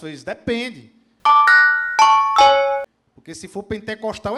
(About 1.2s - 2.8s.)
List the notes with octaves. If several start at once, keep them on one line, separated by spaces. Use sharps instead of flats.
A5 D6
F6 F#6 A#6
A5 C#6
C#5 G#5 E6